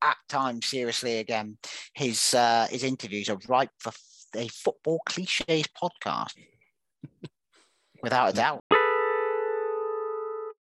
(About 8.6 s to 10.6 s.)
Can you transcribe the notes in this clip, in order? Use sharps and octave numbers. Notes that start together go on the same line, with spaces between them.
G#4 A4 B4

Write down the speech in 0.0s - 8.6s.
at times seriously again. His uh, his interviews are ripe for a football cliches podcast. Without a doubt.